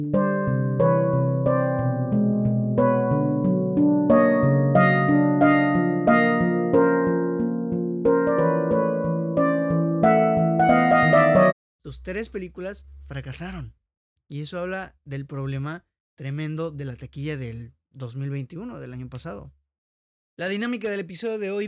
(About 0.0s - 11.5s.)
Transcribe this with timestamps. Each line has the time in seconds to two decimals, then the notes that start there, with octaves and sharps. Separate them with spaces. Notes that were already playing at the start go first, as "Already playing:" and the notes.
Already playing: D3
0.14 G3 C5 D5
0.47 C3
0.80 E3 B4 C#5
1.13 C3
1.46 C4 C5 D5
1.79 B2
2.12 G#3
2.45 B2
2.78 B3 B4 C#5
3.11 D3
3.44 F#3
3.77 D4
4.10 A#3 C#5 D#5
4.43 C#3
4.75 F#3 D#5 F5
5.09 D4
5.41 D4 D#5 F5
5.75 F3
6.07 A#3 D#5 F5
6.40 F3
6.73 C#4 A#4 C5
7.07 F3
7.40 A#3
7.72 F3
8.05 C#4 A#4 C5
8.27 D5
8.38 E3 B4 C#5
8.71 A3 B4 C#5
9.04 E3
9.37 C#4 C5 D5
9.70 E3
10.03 A3 E5 F#5
10.37 E3
10.60 F#5
10.69 B3 D#5 F5
10.91 D#5 F5
11.03 D#3
11.13 D5 E5
11.35 F#3 C#5 D#5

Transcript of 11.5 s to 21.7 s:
sus tres películas fracasaron. Y eso habla del problema tremendo de la taquilla del 2021, del año pasado. La dinámica del episodio de hoy